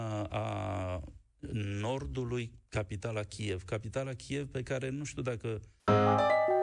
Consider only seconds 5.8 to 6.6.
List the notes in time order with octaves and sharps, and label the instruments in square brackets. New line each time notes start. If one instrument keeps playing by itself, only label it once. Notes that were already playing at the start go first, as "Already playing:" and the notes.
[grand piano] G#2 G#3 C4 [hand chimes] E6
[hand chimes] G5 G#5 D6
[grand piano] D5
[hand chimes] D#5 [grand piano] B6
[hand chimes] F#4 G5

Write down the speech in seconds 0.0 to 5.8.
a nordului capitala Kiev. Capitala Kiev pe care nu știu dacă